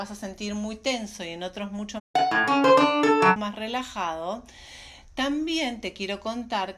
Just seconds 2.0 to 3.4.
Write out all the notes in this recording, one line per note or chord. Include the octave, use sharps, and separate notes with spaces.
F#5
A2
C#4
C5
D4
A4
F#3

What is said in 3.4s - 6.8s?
más relajado, también te quiero contar